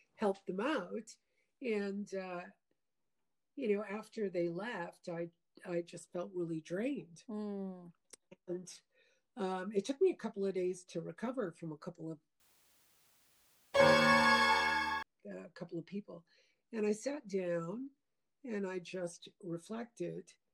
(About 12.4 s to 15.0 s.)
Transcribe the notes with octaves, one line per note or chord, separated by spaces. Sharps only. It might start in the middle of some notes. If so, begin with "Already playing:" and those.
D#2 C5 C#5 A5 C#6 G#6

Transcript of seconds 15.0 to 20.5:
a uh, couple of people and i sat down and I just reflected